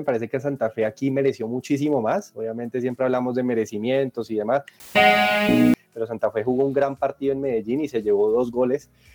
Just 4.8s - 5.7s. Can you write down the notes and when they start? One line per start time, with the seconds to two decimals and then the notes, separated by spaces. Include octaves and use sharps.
4.96 G#3 D#5 F#5 A#6
5.48 B1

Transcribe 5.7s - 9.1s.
pero Santa Fe jugó un gran partido en Medellín y se llevó dos goles.